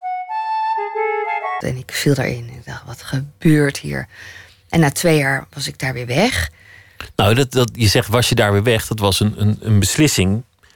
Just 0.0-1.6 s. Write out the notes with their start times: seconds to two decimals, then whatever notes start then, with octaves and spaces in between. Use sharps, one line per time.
0.01 F#5
0.27 A5
0.77 G#4
0.93 G#4 A4
1.25 F5 G#5 A5
1.41 D#5 E5 F#5 C#6